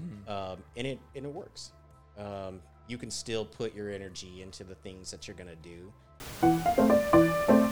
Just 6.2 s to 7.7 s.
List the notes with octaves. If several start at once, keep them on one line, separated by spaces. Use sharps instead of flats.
E3 F#5
F5
A3 C4
D5
E3 D5
A3 C4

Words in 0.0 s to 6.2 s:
um, and it and it works. Um, you can still put your energy into the things that you're gonna do.